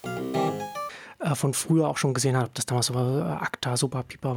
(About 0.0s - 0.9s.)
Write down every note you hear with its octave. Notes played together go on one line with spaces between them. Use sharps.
B1 F5
C2
C3 D#3 E3 G3
G#2
G#5
D5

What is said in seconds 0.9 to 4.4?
äh, von früher auch schon gesehen hat, ob das damals so äh, ACTA, Super Piper